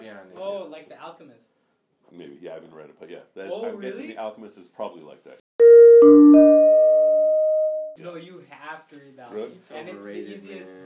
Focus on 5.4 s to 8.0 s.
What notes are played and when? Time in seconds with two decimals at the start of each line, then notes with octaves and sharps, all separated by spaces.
5.60 A#4
6.02 D4
6.34 D#5